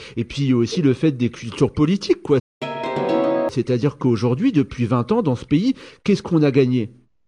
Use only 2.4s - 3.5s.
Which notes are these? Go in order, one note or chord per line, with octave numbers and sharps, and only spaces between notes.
A#4 E5 G#5
G4 C5
F#3 B3
C#4 E4 C#5
D#4